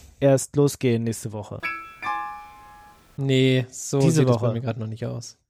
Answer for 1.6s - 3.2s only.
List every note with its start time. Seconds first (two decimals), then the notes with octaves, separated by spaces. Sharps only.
1.63 E6 G#6 C#7 D7 E7
2.02 G#5 C6 D6 A6 D7